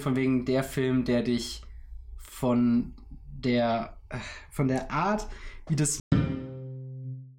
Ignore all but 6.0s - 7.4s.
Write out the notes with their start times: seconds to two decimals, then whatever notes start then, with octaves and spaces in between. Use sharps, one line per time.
6.12 C3 C4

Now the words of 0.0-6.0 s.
von wegen der Film, der dich von der, äh, von der Art, wie das